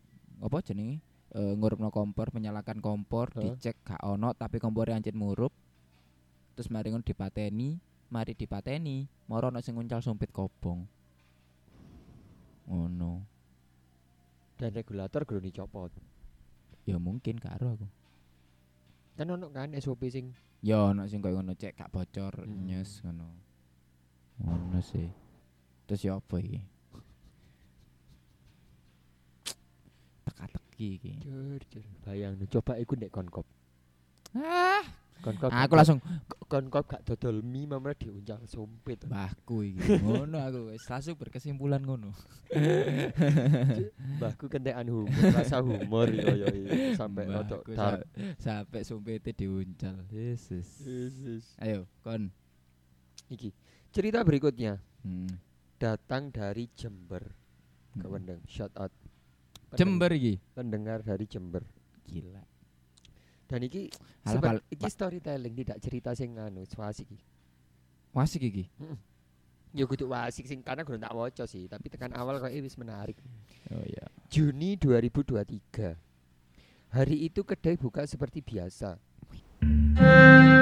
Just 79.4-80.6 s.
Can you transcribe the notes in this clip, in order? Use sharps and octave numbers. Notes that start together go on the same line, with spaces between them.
D2
D1 D#3 F#3 C4